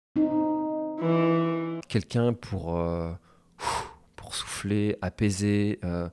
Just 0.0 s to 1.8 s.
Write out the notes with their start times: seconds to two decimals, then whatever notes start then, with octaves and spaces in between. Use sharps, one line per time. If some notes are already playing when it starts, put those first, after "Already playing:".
0.16 C4 D#4
1.00 E3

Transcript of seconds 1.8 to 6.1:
quelqu'un pour, pour souffler, apaiser,